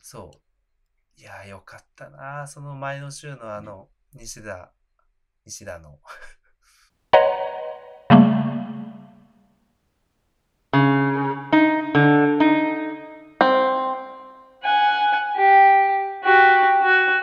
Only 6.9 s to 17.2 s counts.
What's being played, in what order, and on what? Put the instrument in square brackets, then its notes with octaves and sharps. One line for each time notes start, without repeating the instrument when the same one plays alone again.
[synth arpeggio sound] B4 C#5 D#5 F#5 A#5 C6
C#3 G3 A3 A#3
[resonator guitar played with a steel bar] C#3
D#4
D3
D#4
[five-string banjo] C4
[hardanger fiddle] F#5 G#5
G4
F#4 G4
F#4